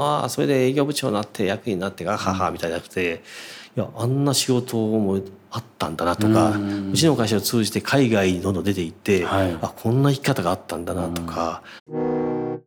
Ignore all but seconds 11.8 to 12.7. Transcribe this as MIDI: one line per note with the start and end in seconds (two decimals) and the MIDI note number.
11.89 12.54 47
11.89 12.54 51